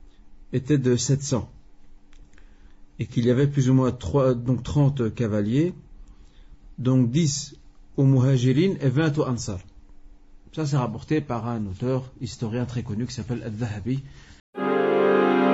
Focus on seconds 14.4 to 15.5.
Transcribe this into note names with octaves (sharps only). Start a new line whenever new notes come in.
D3 G3 C4 F4 G#4